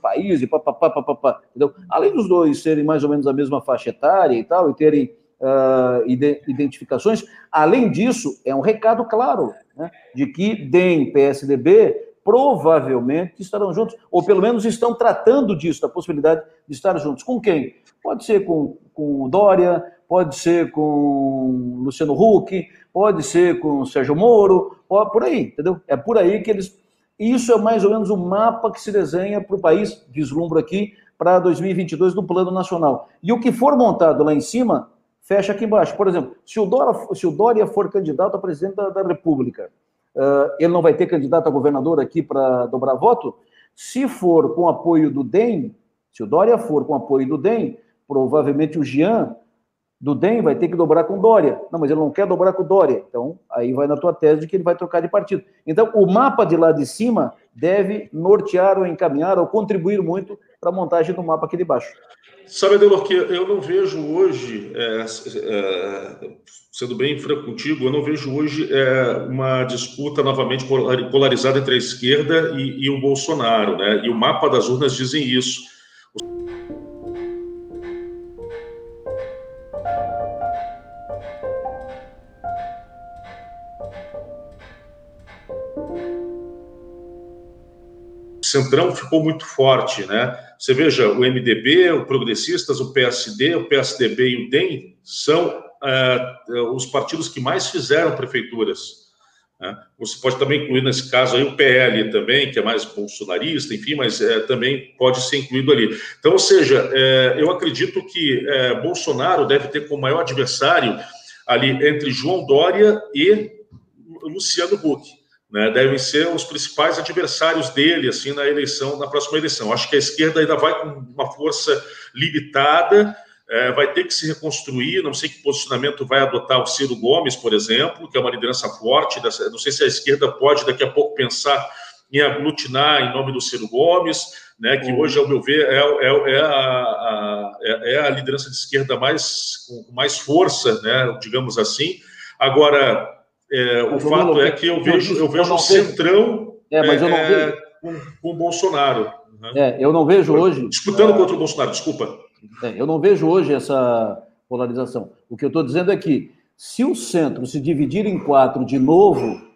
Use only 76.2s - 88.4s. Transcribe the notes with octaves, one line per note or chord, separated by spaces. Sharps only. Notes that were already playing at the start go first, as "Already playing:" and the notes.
Already playing: F4
D4
F4
F4
A#4
C5
D5
F5
D5
F5
D5
F5
D5
C5
G5
F5
D5
D5
C5
D4
F4